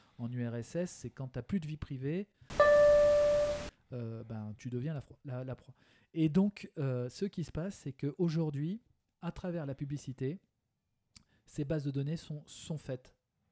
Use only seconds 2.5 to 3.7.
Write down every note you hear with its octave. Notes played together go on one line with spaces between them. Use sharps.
D5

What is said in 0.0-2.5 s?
en URSS. C'est quand tu n'as plus de vie privée,